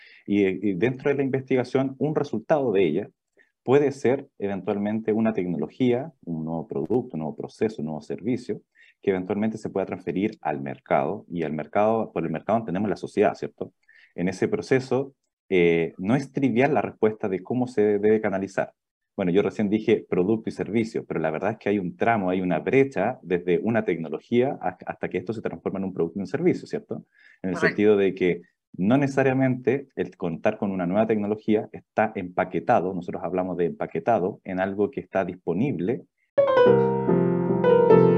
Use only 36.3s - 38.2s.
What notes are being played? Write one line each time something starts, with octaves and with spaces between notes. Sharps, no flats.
C#5
C5
B4
C2 A#4
C3 F3
C2
B4
A#4
C3 F3 A4